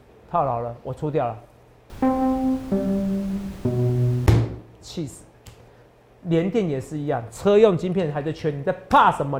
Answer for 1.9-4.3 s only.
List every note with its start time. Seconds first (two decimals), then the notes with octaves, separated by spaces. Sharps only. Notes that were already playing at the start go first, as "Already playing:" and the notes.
2.02 C4
2.72 G3
3.65 B2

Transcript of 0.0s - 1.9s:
套牢了，我出掉了，